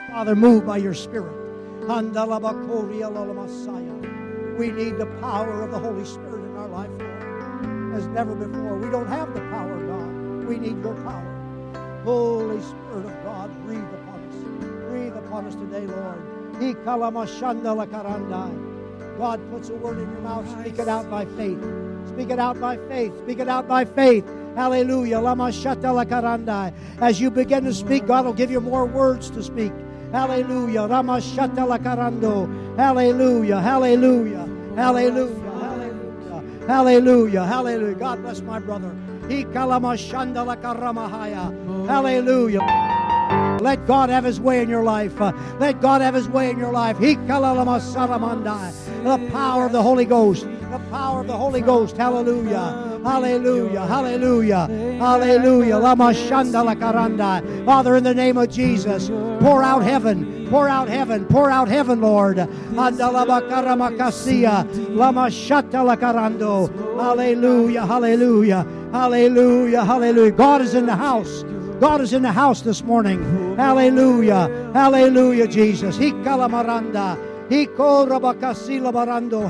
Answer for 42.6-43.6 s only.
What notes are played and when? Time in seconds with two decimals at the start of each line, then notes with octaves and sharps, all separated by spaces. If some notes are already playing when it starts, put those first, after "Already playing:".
Already playing: G2 F3 A3 G5 A#5
42.68 A5
42.90 A#5
43.10 A#5
43.30 G2 D3 G3 A5